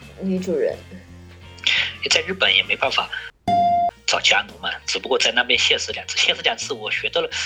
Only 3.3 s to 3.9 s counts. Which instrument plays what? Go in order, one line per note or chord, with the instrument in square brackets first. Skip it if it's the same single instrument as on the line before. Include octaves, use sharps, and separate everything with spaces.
[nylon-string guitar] F5